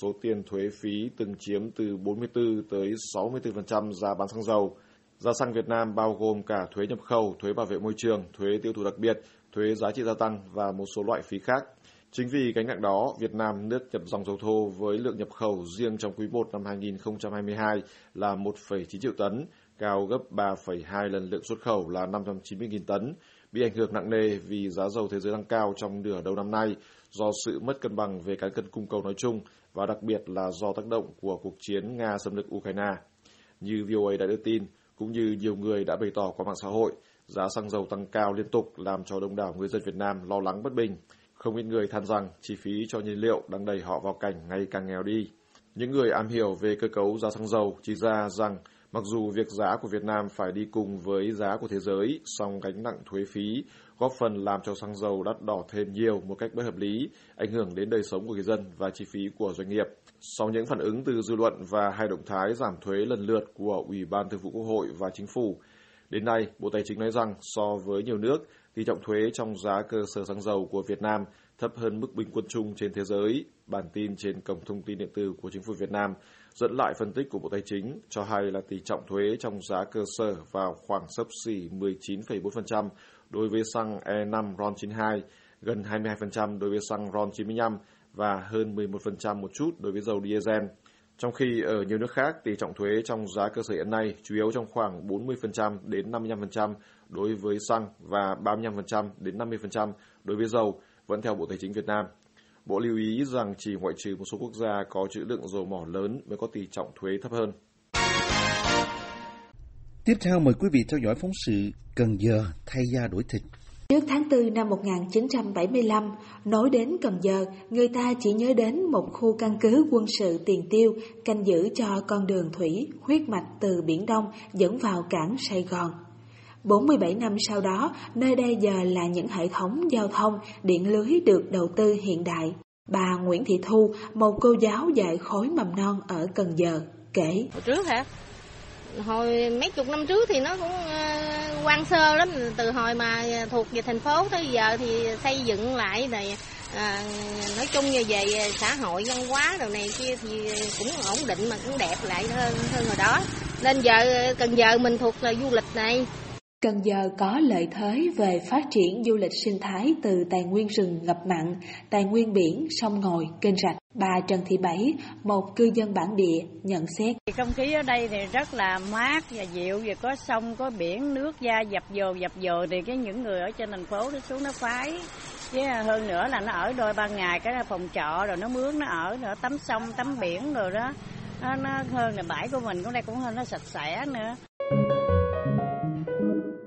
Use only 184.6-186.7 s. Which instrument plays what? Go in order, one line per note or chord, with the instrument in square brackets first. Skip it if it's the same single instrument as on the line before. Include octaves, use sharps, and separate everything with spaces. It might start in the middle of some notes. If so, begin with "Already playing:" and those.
Already playing: [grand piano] C#5
[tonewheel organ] C#3 G#3 [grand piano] C#5
[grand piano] C#5
[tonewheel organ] F2 [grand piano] B4
[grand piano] D#5
[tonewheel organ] C#3 G#3
[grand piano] F5
[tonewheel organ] D#3
[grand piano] B4
[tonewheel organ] G#3 D#4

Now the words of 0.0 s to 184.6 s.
số tiền thuế phí từng chiếm từ 44 tới 64% giá bán xăng dầu. Giá xăng Việt Nam bao gồm cả thuế nhập khẩu, thuế bảo vệ môi trường, thuế tiêu thụ đặc biệt, thuế giá trị gia tăng và một số loại phí khác. Chính vì gánh nặng đó, Việt Nam nước nhập dòng dầu thô với lượng nhập khẩu riêng trong quý 1 năm 2022 là 1,9 triệu tấn, cao gấp 3,2 lần lượng xuất khẩu là 590.000 tấn, bị ảnh hưởng nặng nề vì giá dầu thế giới tăng cao trong nửa đầu năm nay do sự mất cân bằng về cán cân cung cầu nói chung và đặc biệt là do tác động của cuộc chiến Nga xâm lược Ukraine. Như VOA đã đưa tin, cũng như nhiều người đã bày tỏ qua mạng xã hội, giá xăng dầu tăng cao liên tục làm cho đông đảo người dân Việt Nam lo lắng bất bình. Không ít người than rằng chi phí cho nhiên liệu đang đẩy họ vào cảnh ngày càng nghèo đi. Những người am hiểu về cơ cấu giá xăng dầu chỉ ra rằng mặc dù việc giá của Việt Nam phải đi cùng với giá của thế giới, song gánh nặng thuế phí góp phần làm cho xăng dầu đắt đỏ thêm nhiều một cách bất hợp lý, ảnh hưởng đến đời sống của người dân và chi phí của doanh nghiệp. Sau những phản ứng từ dư luận và hai động thái giảm thuế lần lượt của Ủy ban Thường vụ Quốc hội và Chính phủ, đến nay Bộ Tài chính nói rằng so với nhiều nước, tỷ trọng thuế trong giá cơ sở xăng dầu của Việt Nam thấp hơn mức bình quân chung trên thế giới. Bản tin trên cổng thông tin điện tử của Chính phủ Việt Nam dẫn lại phân tích của Bộ Tài chính cho hay là tỷ trọng thuế trong giá cơ sở vào khoảng sấp xỉ 19,4% đối với xăng E5 RON92, gần 22% đối với xăng RON95 và hơn 11% một chút đối với dầu diesel. Trong khi ở nhiều nước khác, tỷ trọng thuế trong giá cơ sở hiện nay chủ yếu trong khoảng 40% đến 55% đối với xăng và 35% đến 50% đối với dầu, vẫn theo Bộ Tài chính Việt Nam. Bộ lưu ý rằng chỉ ngoại trừ một số quốc gia có trữ lượng dầu mỏ lớn mới có tỷ trọng thuế thấp hơn. Tiếp theo mời quý vị theo dõi phóng sự Cần Giờ thay da đổi thịt. Trước tháng 4 năm 1975, nói đến Cần Giờ, người ta chỉ nhớ đến một khu căn cứ quân sự tiền tiêu canh giữ cho con đường thủy huyết mạch từ Biển Đông dẫn vào cảng Sài Gòn. 47 năm sau đó, nơi đây giờ là những hệ thống giao thông, điện lưới được đầu tư hiện đại. Bà Nguyễn Thị Thu, một cô giáo dạy khối mầm non ở Cần Giờ, kể. Hồi trước hả? Hồi mấy chục năm trước thì nó cũng ờ, quan sơ lắm, từ hồi mà thuộc về thành phố tới giờ thì xây dựng lại rồi à, ờ, nói chung như về xã hội văn hóa đồ này kia thì cũng ổn định mà cũng đẹp lại hơn hơn hồi đó. Nên giờ cần giờ mình thuộc là du lịch này. Cần Giờ có lợi thế về phát triển du lịch sinh thái từ tài nguyên rừng ngập mặn, tài nguyên biển, sông ngòi, kênh rạch. Bà Trần Thị Bảy, một cư dân bản địa, nhận xét. Không khí ở đây thì rất là mát và dịu, và có sông, có biển, nước da dập dồ dập dồ thì cái những người ở trên thành phố nó xuống nó phái. Chứ hơn nữa là nó ở đôi ba ngày cái phòng trọ rồi nó mướn nó ở nữa tắm sông tắm biển rồi đó nó, nó hơn là bãi của mình cũng đây cũng hơn nó sạch sẽ nữa